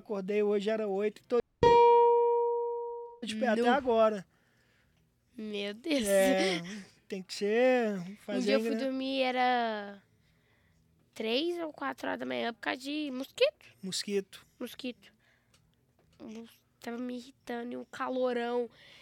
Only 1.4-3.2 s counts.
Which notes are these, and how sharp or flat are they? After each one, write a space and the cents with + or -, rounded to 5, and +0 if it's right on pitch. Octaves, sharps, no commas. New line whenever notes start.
A#4 +25